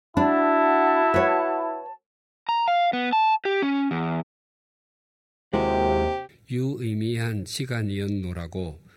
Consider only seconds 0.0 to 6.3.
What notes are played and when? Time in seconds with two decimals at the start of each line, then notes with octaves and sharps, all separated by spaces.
0.17 D4 E4 F#4 F#5 A5
1.14 B4 C#5
2.49 A#5
2.68 F5
2.93 B3
3.13 A5
3.45 G4
3.62 C#4
3.91 E2
5.54 D#2 C3 G#3 E4 F#4 G4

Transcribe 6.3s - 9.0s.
유의미한 시간이었노라고